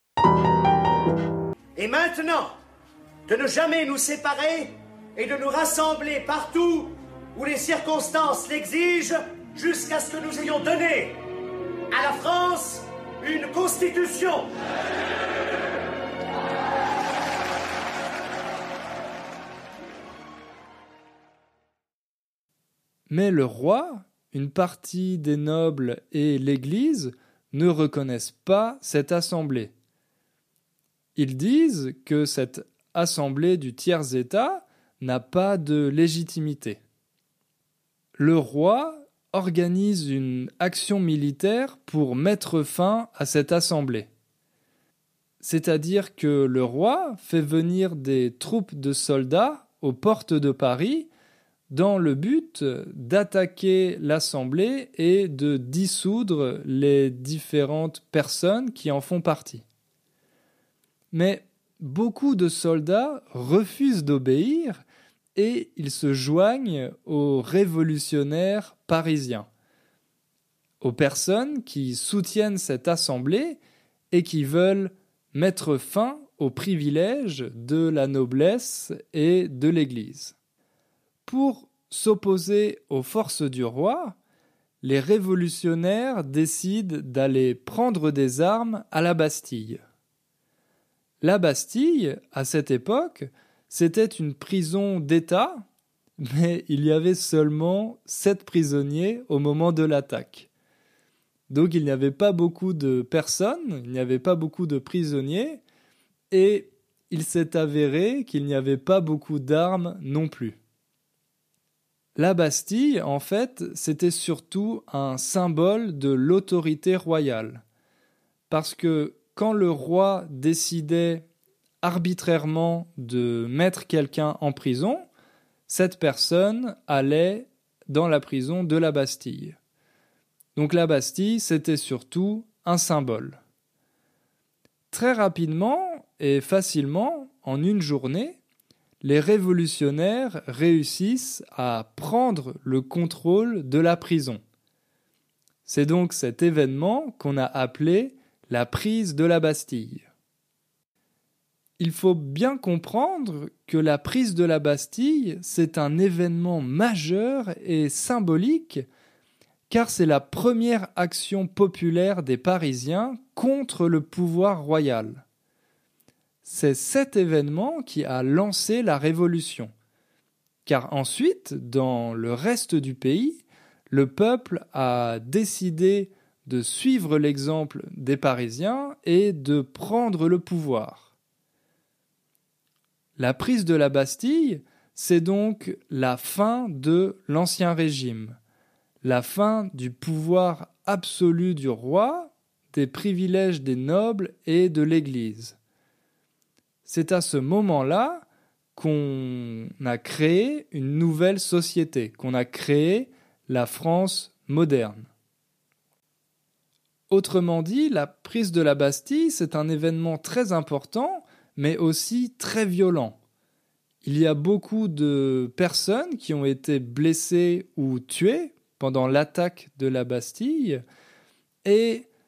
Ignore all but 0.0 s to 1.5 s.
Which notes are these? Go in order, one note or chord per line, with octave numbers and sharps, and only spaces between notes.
A#5
E2 B2 G3 B5
A#5
G5
A#5
G2 E3 G3